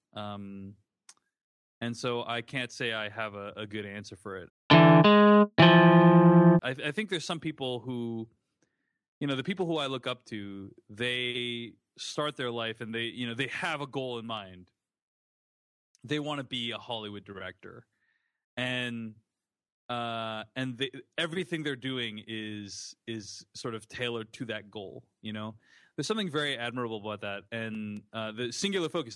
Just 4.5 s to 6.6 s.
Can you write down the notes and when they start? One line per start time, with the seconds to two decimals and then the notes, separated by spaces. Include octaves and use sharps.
4.71 D3 E3
5.04 G#3
5.60 E3 F3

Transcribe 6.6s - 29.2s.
I, I think there's some people who, you know, the people who I look up to, they start their life and they, you know, they have a goal in mind. They want to be a Hollywood director, and uh, and everything they're doing is is sort of tailored to that goal. You know, there's something very admirable about that, and uh, the singular focus.